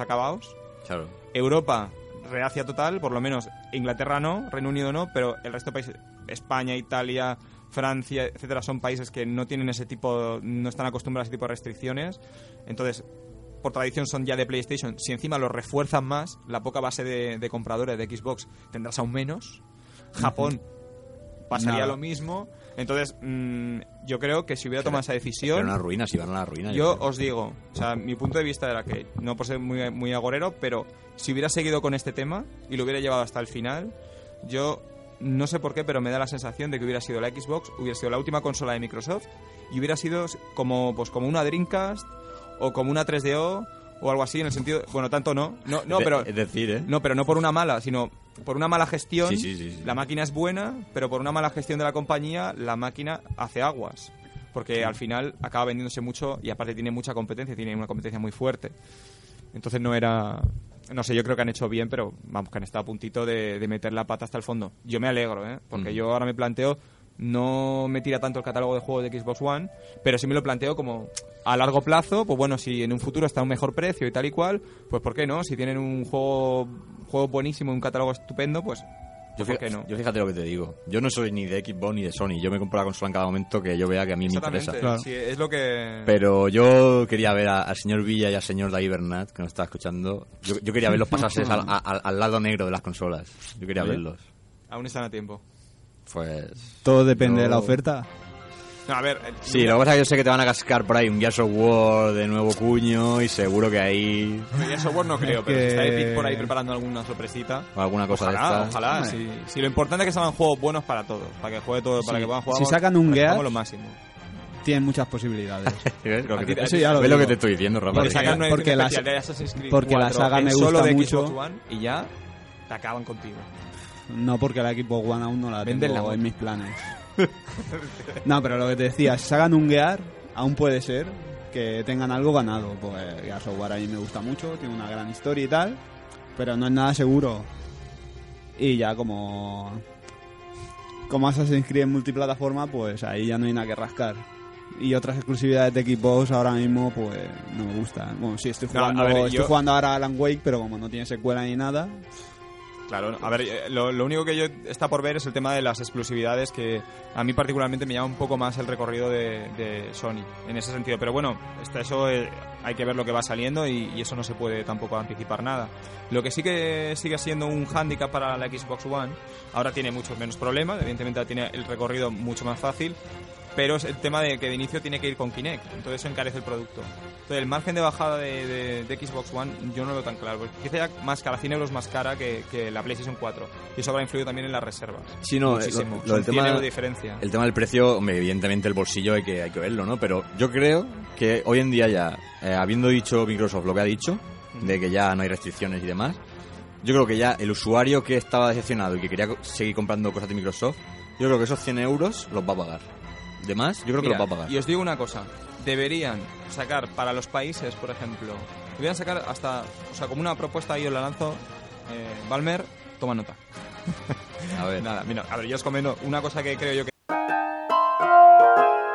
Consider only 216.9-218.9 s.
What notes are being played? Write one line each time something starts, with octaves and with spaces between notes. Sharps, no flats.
D#4 F#5 G#5
G5 A5
E5 B5 C6
F4 D#5 F5 F#5
A#4 D5 G5
G#4 C5 E5 G#5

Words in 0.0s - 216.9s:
acabados. Claro. Europa reacia total, por lo menos Inglaterra no, Reino Unido no, pero el resto de países, España, Italia, Francia, etcétera, son países que no tienen ese tipo, no están acostumbrados a ese tipo de restricciones. Entonces, por tradición son ya de PlayStation. Si encima los refuerzan más, la poca base de, de compradores de Xbox tendrás aún menos. Japón pasaría Nada. lo mismo. Entonces, mm, yo creo que si hubiera tomado esa decisión, Era una ruina, si van a la ruina. yo os digo, o sea, mi punto de vista era que, no por ser muy, muy agorero, pero si hubiera seguido con este tema y lo hubiera llevado hasta el final, yo no sé por qué, pero me da la sensación de que hubiera sido la Xbox, hubiera sido la última consola de Microsoft y hubiera sido como, pues, como una Dreamcast o como una 3DO o algo así, en el sentido, bueno, tanto no, no, no, pero... Es decir, ¿eh? No, pero no por una mala, sino por una mala gestión. Sí, sí, sí. La máquina es buena, pero por una mala gestión de la compañía, la máquina hace aguas. Porque al final acaba vendiéndose mucho y aparte tiene mucha competencia, tiene una competencia muy fuerte. Entonces no era... No sé, yo creo que han hecho bien, pero vamos, que han estado a puntito de, de meter la pata hasta el fondo. Yo me alegro, ¿eh? Porque Mm. yo ahora me planteo... No me tira tanto el catálogo de juegos de Xbox One, pero sí me lo planteo como a largo plazo, pues bueno, si en un futuro está a un mejor precio y tal y cual, pues ¿por qué no? Si tienen un juego, juego buenísimo, un catálogo estupendo, pues Yo, fíjate lo que te digo. Yo no soy ni de Xbox ni de Sony. Yo me compro la consola en cada momento que yo vea que a mí me interesa. Claro. sí, es lo que... Pero yo quería ver al señor Villa y al señor David Bernat, que nos está escuchando. Yo, yo quería verlos pasarse al, al- al lado negro de las consolas. Yo quería verlos. Aún están a tiempo. Pues. Todo depende Yo- de la oferta. No, a ver... eh, Sí, lo que pasa es que yo sé que te van a cascar por ahí un Gears of War de nuevo cuño y seguro que ahí. Gears of War no creo, Es pero si está Epic por ahí preparando alguna sorpresita... O alguna cosa Ojalá, de estas. ojalá. Hombre. Si, si lo importante es que salgan juegos buenos para todos, para que juegue todo, para Sí, que puedan jugar. si sacan un para que Gears- lo máximo. Tienen muchas posibilidades. ¿Ves lo que, te- eso ya lo ¿ves lo que te estoy diciendo, Rafa? Porque sacan una porque la- especial de porque la 4 saga en me solo gusta de mucho. Xbox One y ya te acaban contigo. No porque la Xbox One aún no la Venden tengo la en mis planes. no, pero lo que te decía, si sacan un Gear, aún puede ser que tengan algo ganado. Pues Gears of War a mí me gusta mucho, tiene una gran historia y tal, pero no es nada seguro. Y ya como... Como Assassin's Creed en multiplataforma, pues ahí ya no hay nada que rascar. Y otras exclusividades de Xbox ahora mismo, pues no me gustan. Bueno, sí, estoy No, jugando, ver, estoy yo- jugando ahora a Alan Wake, pero como no tiene secuela ni nada, Claro, a ver, eh, lo, único que yo está por ver es el tema de las exclusividades que a mí particularmente me llama un poco más el recorrido de, Sony en ese sentido. Pero bueno, está eso eh, hay que ver lo que va saliendo y, y eso no se puede tampoco anticipar nada. Lo que sí que sigue siendo un hándicap para la Xbox One, ahora tiene muchos menos problemas, evidentemente tiene el recorrido mucho más fácil, pero es el tema de que de inicio tiene que ir con Kinect, entonces eso encarece el producto. Entonces el margen de bajada de, de- de Xbox One yo no lo veo tan claro, porque quizá ya más cara, 100 euros más cara que, que la PlayStation 4, y eso habrá influido también en las reservas. Sí, no, Muchísimo. lo- lo del 100 tema- de diferencia. El tema del precio, evidentemente el bolsillo hay que, hay que verlo, ¿no? Pero yo creo que hoy en día ya, eh, habiendo dicho Microsoft lo que ha dicho, de que ya no hay restricciones y demás, yo creo que ya el usuario que estaba decepcionado y que quería seguir comprando cosas de Microsoft, yo creo que esos 100 euros los va a pagar. De más, yo creo que los va a pagar. Y os digo una cosa, deberían sacar para los países, por ejemplo, deberían sacar hasta, o sea, como una propuesta, yo la lanzo, eh, Balmer, toma nota. A ver, Nada, mira, a ver, yo os comento, una cosa que creo yo que